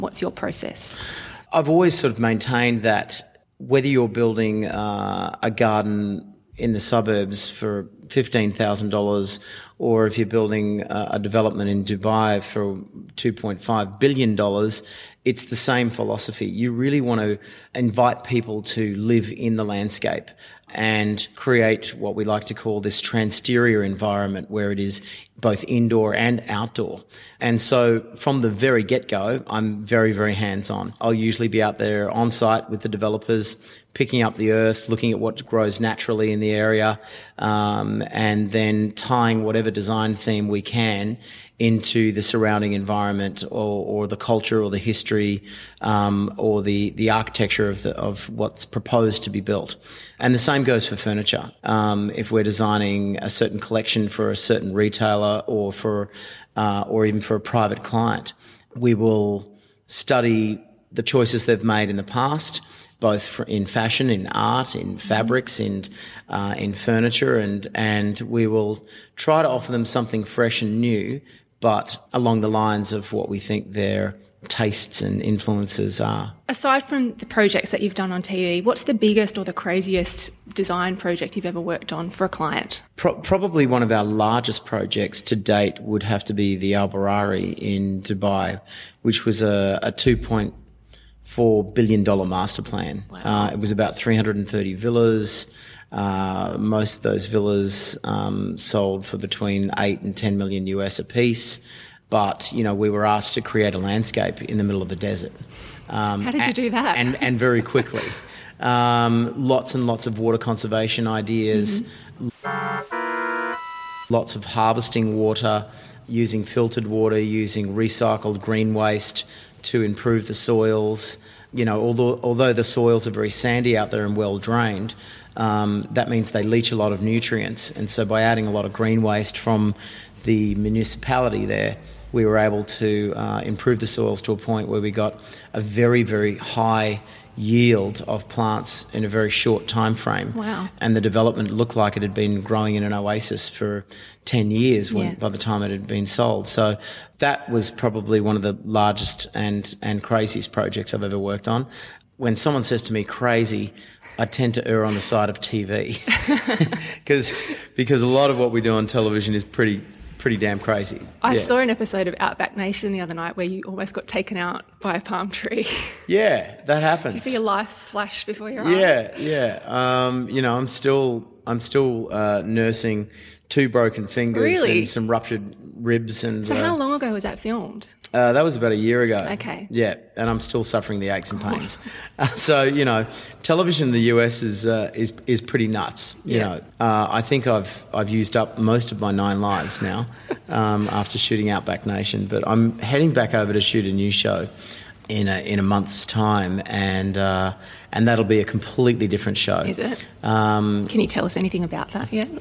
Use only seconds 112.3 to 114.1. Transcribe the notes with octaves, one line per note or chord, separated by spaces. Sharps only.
C#3 F#3 G3 A4 F5 G6
A#3 E4 F4 A#4 B4
B5 E6